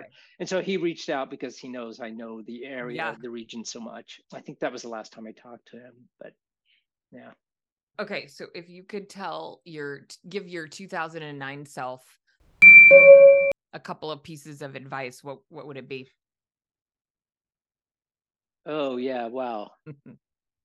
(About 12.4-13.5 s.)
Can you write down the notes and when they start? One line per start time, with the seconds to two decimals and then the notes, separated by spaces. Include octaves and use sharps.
12.62 D7
12.91 C#5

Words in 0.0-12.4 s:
Okay. And so he reached out because he knows I know the area, yeah. the region so much. I think that was the last time I talked to him, but yeah. Okay, so if you could tell your give your 2009 self